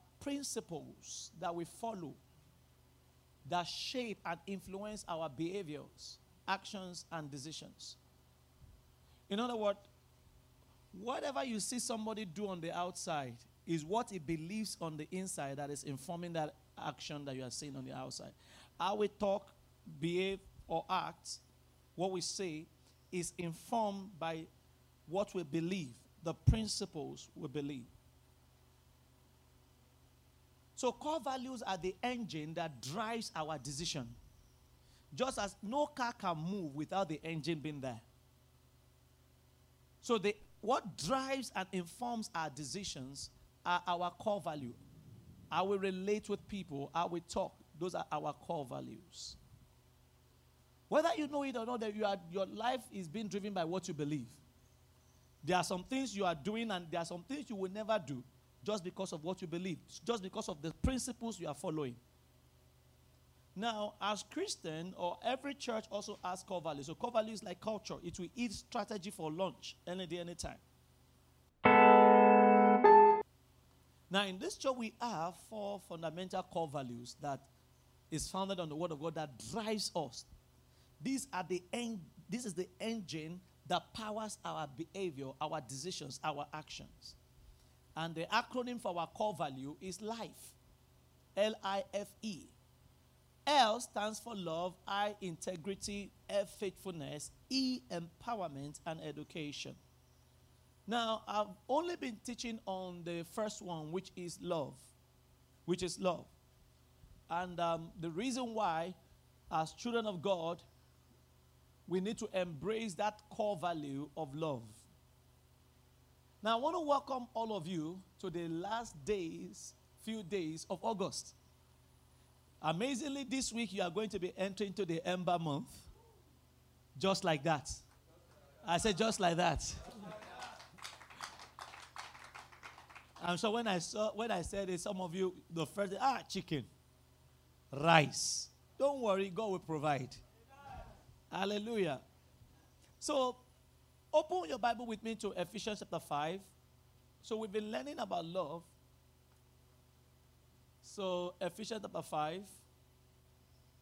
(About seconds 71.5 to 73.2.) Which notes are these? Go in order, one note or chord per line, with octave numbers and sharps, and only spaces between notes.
G#3 B3 A4
G#4 A5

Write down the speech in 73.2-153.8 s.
Now, in this church, we have four fundamental core values that is founded on the Word of God that drives us. These are the en- this is the engine that powers our behavior, our decisions, our actions. And the acronym for our core value is LIFE. L I F E. L stands for love, I, integrity, F, faithfulness, E, empowerment, and education. Now, I've only been teaching on the first one, which is love. Which is love. And um, the reason why, as children of God, we need to embrace that core value of love. Now, I want to welcome all of you to the last days, few days of August. Amazingly, this week you are going to be entering into the Ember month. Just like that. I said, just like that. And so when I saw when I said it, some of you the first ah chicken, rice. Don't worry, God will provide. Hallelujah. So open your Bible with me to Ephesians chapter 5. So we've been learning about love. So Ephesians chapter 5,